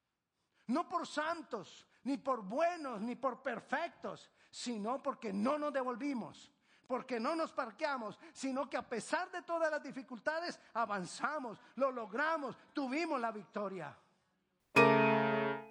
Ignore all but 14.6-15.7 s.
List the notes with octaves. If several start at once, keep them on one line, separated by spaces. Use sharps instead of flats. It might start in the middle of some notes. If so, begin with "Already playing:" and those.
C#3 A3 A#4 D6 D#7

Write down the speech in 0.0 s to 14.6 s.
No por santos, ni por buenos, ni por perfectos, sino porque no nos devolvimos, porque no nos parqueamos, sino que a pesar de todas las dificultades avanzamos, lo logramos, tuvimos la victoria.